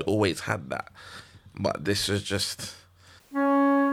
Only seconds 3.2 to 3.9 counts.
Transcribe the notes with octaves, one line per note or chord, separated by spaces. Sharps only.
C#4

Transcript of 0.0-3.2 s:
always had that. But this is just